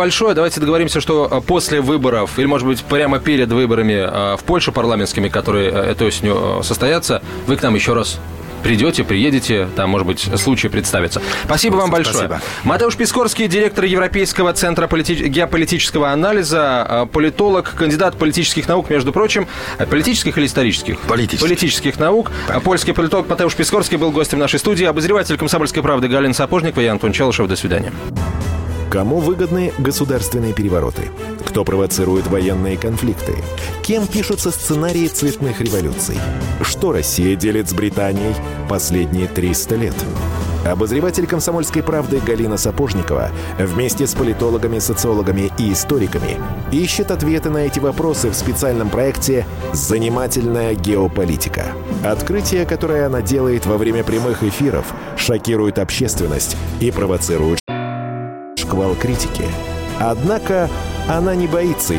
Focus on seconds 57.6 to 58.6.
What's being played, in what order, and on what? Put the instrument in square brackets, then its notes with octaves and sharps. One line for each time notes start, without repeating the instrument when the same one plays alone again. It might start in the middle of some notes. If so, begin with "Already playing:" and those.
[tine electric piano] B2 [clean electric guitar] D4 F#4 F5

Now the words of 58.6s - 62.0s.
шквал критики– Однако она не боится